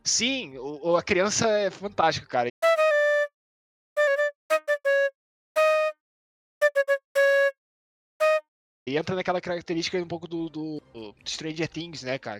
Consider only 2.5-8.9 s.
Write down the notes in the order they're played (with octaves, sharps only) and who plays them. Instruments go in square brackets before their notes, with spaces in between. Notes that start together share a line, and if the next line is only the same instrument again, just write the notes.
[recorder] E5
D#5
D5
D5
C#5
D5
D#5
D5
C#5
D#5
D5
C#5
C#5
C#5
D#5